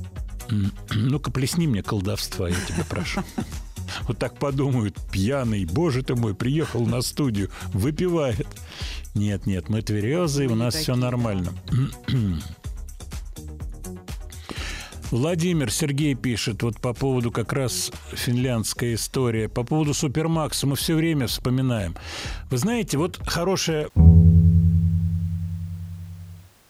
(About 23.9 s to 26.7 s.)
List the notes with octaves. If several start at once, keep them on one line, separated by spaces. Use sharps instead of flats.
F#1 E2